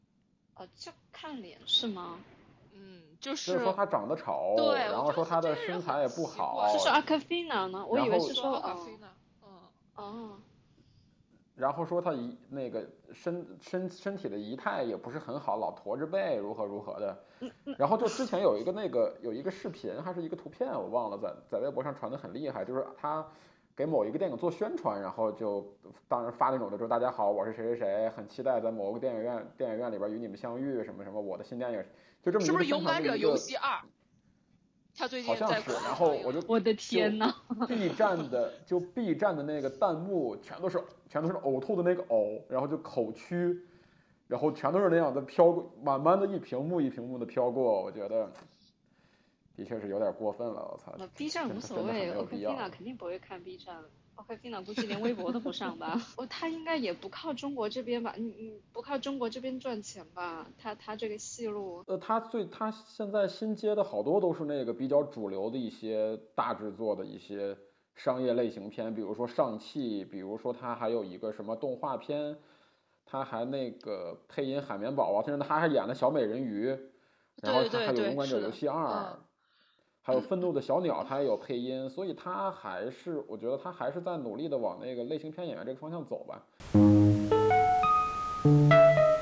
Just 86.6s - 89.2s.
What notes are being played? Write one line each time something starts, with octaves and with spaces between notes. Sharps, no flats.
G#2
A4
F#5
D#6
D3
E5
D#5